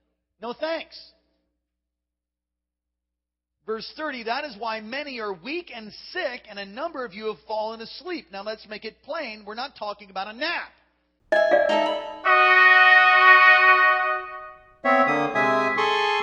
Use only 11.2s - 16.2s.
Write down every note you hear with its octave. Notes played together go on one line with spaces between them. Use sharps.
D#5 E5 G#5
D5 F5
D#4 A4 E5
B5
F#4 D#5
B3 C4 C#5 E5
D3 A#3 D#6
C3 G#3 E5 G#5 D#6
G#4 A4 C6 C#6 D#6